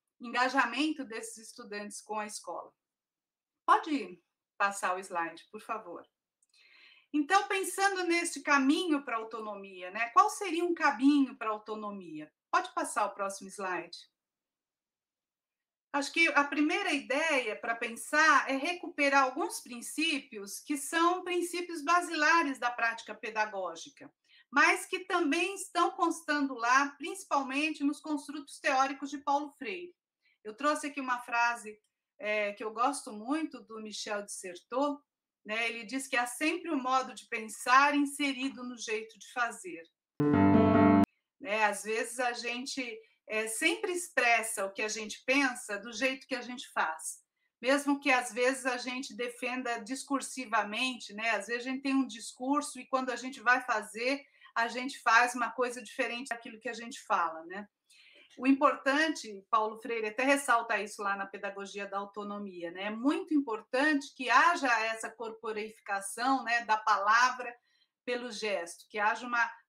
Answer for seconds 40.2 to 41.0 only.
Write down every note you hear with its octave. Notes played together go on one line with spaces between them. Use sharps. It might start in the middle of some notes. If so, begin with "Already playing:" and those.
Already playing: D3
G2
A3
G2